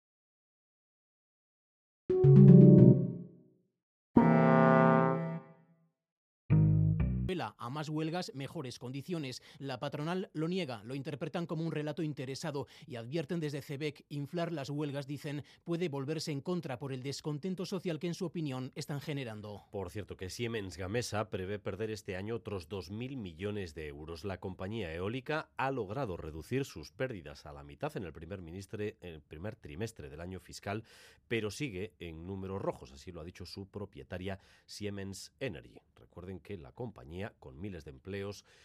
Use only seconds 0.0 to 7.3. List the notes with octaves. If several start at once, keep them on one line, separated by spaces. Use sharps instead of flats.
F#4
C#3
G3
F3
D#4
B2
A2 C3 E3 A#3
G#1 D#3
B1